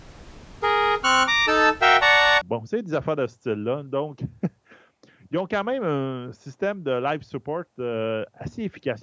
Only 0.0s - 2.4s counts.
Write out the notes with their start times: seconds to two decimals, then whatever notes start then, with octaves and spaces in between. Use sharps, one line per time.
0.63 G#4 A#4
1.04 C4 C#6 F6 F#6
1.28 A#5 D6
1.48 D#4 A4 A5 E6
1.82 F#4 A#4 E5 F5 G5 E6
2.02 D5 F#5 A5 A#5 C#6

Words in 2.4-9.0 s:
Bon, c'est des affaires de ce style-là. Donc, Ils ont quand même un système de live support euh, assez efficace.